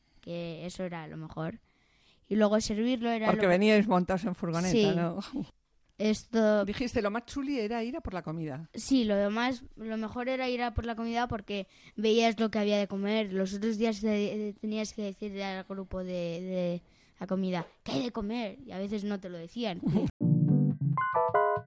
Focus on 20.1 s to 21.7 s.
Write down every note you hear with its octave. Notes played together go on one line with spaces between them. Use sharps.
B2 D3 D#3 F3 A#3 D4
D3 G3 A#3 B3
C#3 E3
C6 F#6
B4 E5 A5 B5 D6
G#4 D#5 F5 B5 C6 F#6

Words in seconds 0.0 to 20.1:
que eso era lo mejor. Y luego servirlo era Porque lo veníais montados en furgoneta, Sí. ¿no? Esto Dijiste, lo más chuli era ir a por la comida. Sí, lo demás, lo mejor era ir a por la comida porque veías lo que había de comer. Los otros días te- tenías que decirle al grupo de, de la comida, ¿qué hay de comer? Y a veces no te lo decían.